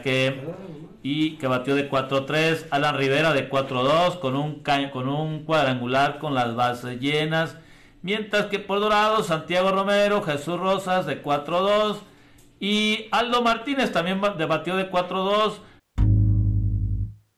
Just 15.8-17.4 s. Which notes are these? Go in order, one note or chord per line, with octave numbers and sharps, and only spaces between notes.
G#1 F#2